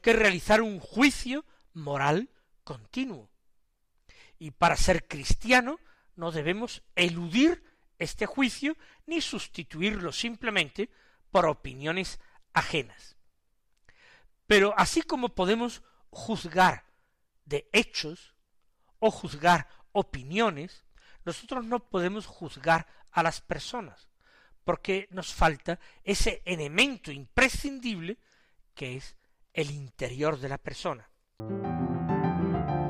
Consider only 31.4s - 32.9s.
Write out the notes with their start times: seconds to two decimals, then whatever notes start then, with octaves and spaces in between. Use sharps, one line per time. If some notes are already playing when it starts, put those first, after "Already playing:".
Already playing: A2
31.49 G3
31.64 E2 G5
31.79 C3 F3
31.94 E2
32.09 D3 G3 A5
32.24 F2 G5
32.38 E3 G3
32.54 D2 F5
32.68 D3 F3 G5